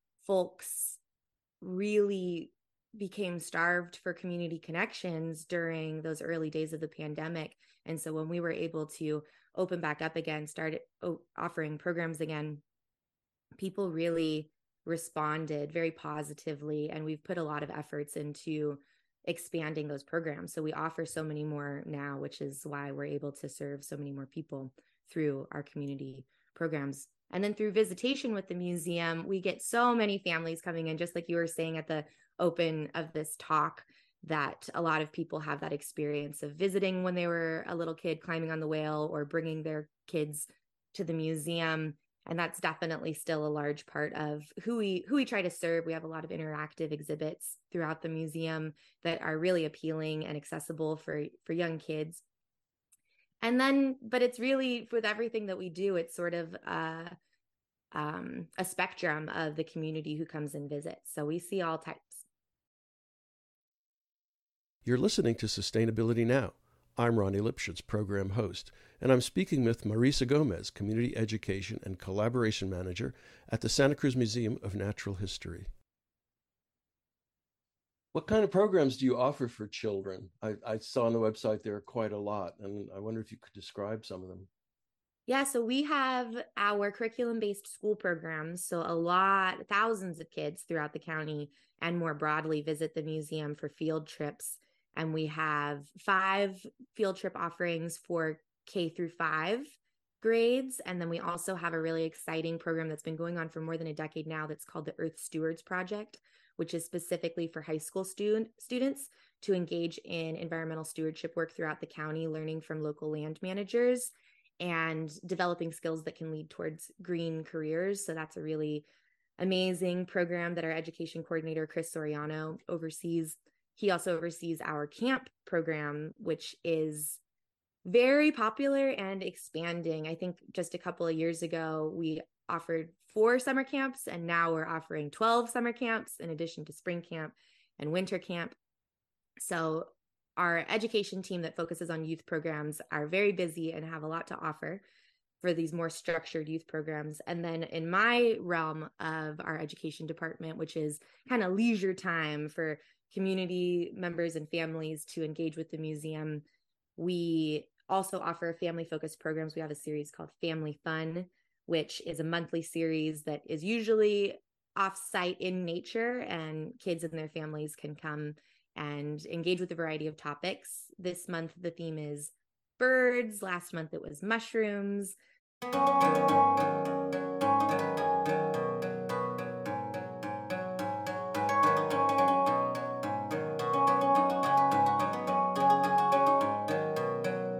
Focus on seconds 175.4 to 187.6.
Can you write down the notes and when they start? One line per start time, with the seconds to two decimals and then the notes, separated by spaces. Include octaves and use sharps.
175.62 B3
175.73 F#2 C#4
175.87 C#4
176.01 D#3 F#3 B3
176.15 C#4
176.28 G#2 C#4
176.57 D#3 F#3
176.85 F#2
177.12 F#3
177.41 G#2 C#4
177.60 D#4
177.69 D#3 F#3
177.79 B4
177.97 F#2 G#4
178.26 D#3 F#3
178.54 B2
178.82 F#3
179.09 B2 B4
179.38 F#3
179.66 G#2
179.94 F#3
180.23 G#2
180.50 F#3
180.79 G#2
181.06 F#3
181.34 G#2 B4
181.49 C#5
181.63 D#3 F#3 B4
181.77 D#4
181.90 G#2 C#4
182.09 C#4
182.18 F#3
182.28 C#4
182.46 B2 D#4
182.75 F#3
183.03 G#2
183.31 D#3 F#3
183.59 B2 F#4
183.73 C#4
183.87 F#3 B3
184.01 C#4
184.15 F#2 D#4
184.30 F#4
184.43 C#3 F#3 G#4
184.57 B4
184.71 G#2 B4
184.86 F#4
184.99 F#3 D#4
185.13 B3
185.27 F#2 C#4
185.55 C#3 F#3 G#4
185.70 G#4
185.83 F#2 G#4
185.98 F#4
186.12 F#3 C#4
186.26 D#4
186.41 G#2
186.68 D#3 F#3
186.96 B2
187.24 F#3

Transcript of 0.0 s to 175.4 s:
folks really became starved for community connections during those early days of the pandemic. And so when we were able to open back up again, started offering programs again, people really responded very positively. And we've put a lot of efforts into expanding those programs. So we offer so many more now, which is why we're able to serve so many more people through our community programs. And then through visitation with the museum, we get so many families coming in, just like you were saying at the open of this talk, that a lot of people have that experience of visiting when they were a little kid climbing on the whale or bringing their kids to the museum. And that's definitely still a large part of who we who we try to serve. We have a lot of interactive exhibits throughout the museum that are really appealing and accessible for for young kids and then but it's really with everything that we do it's sort of uh um a spectrum of the community who comes and visits. So we see all types. You're listening to sustainability now. I'm Ronnie Lipschutz, program host, and I'm speaking with Marisa Gomez, Community Education and Collaboration Manager at the Santa Cruz Museum of Natural History. What kind of programs do you offer for children? I, I, saw on the website there are quite a lot, and I wonder if you could describe some of them. Yeah, so we have our curriculum based school programs. So, a lot, thousands of kids throughout the county and more broadly visit the museum for field trips and we have five field trip offerings for K through five grades. And then we also have a really exciting program that's been going on for more than a decade now that's called the Earth Stewards Project, which is specifically for high school student, students to engage in environmental stewardship work throughout the county, learning from local land managers and developing skills that can lead towards green careers. So that's a really amazing program that our education coordinator, Chris Soriano, oversees he also oversees our camp program, which is very popular and expanding. I think just a couple of years ago, we offered four summer camps, and now we're offering 12 summer camps in addition to spring camp and winter camp. So, our education team that focuses on youth programs are very busy and have a lot to offer for these more structured youth programs. And then in my realm of our education department, which is kind of leisure time for community members and families to engage with the museum. We also offer family focused programs. We have a series called Family Fun, which is a monthly series that is usually off-site in nature and kids and their families can come and engage with a variety of topics. This month the theme is birds, last month it was mushrooms,